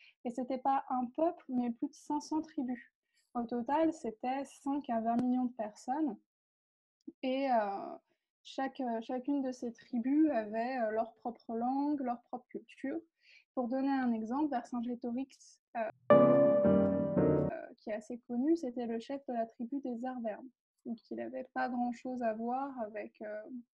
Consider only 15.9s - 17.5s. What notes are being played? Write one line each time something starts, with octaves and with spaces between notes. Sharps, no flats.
C#3 F3 G#3 B3 D5
F#2 D#3 G3 A#3
F2 D3 F#3 A#3 D#4